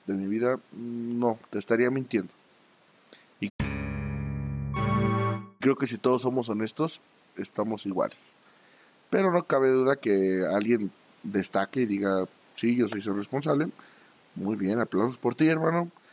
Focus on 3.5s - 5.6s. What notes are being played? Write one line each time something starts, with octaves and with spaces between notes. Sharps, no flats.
C#2 G2 C#3
A2 G3 C#6